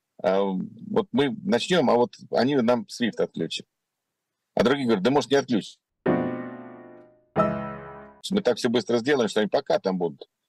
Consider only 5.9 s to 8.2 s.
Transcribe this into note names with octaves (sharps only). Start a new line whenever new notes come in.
B2 F3 A3 C4 D4 F#4
C#2 E3 D#5 E6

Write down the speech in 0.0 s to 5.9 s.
А вот мы начнем, а вот они нам Свифт отключат. А другие говорят, да может не отключат.